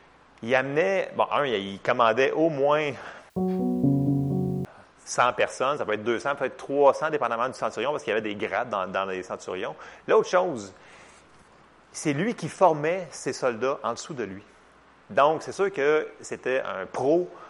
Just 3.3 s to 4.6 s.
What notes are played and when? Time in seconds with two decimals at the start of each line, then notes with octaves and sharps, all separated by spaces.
3.36 F#3
3.59 B3
3.83 C#3
4.07 C#3
4.30 F#3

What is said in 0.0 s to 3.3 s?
il amenait, bon, un, il commandait au moins